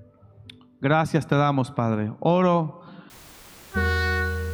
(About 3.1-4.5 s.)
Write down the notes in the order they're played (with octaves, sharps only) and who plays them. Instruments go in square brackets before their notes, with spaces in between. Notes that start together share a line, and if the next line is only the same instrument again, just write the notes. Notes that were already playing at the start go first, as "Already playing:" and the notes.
[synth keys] E2 G3 A#4 [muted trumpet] F#4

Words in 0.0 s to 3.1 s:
Gracias te damos, Padre. Oro